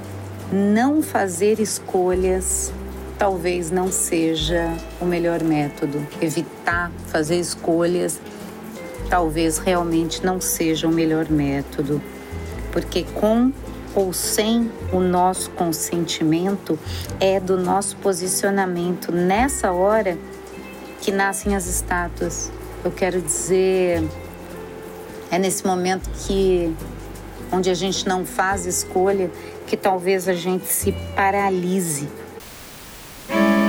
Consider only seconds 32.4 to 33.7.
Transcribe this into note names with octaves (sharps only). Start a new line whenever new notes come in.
G3 G#3 C#4 E4 D5